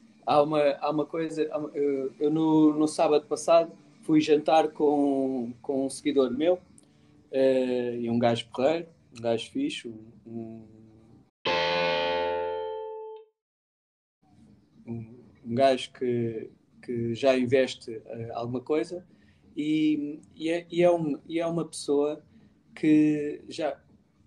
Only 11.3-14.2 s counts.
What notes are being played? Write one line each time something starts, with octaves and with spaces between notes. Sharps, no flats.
A4 C5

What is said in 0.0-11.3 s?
há uma, há uma coisa. Eu no, no sábado passado fui jantar com, com um seguidor meu uh, e um gajo porreiro, um gajo fixe, um,